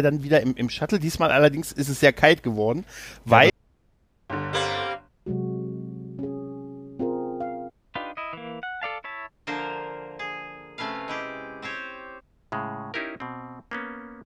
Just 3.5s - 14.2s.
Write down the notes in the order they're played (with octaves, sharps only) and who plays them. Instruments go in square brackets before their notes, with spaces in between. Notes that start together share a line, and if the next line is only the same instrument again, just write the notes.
[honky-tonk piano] G1 D3
[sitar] G3 A#3 C4
[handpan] C3 F#3 G#3 F#4
C#4 G#4
C4 F4 G#4 A#4
F5
[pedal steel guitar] D4 D#4 F4 G4 B4
E4 D#5
E3 A#3
F#5
A4 D5 F5 A5
E4 C#5 E5 A5
[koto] D3 F3 A#3 A#4 C5
G#4
C3 A3 C#4 B4 F5
G#3 E4 G4
C4 G4 C5 C#5
[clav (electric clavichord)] A2 C#3 G#3
C#4 D#4 E4 G4 A#4
B2 C4
A#3 B3 C#4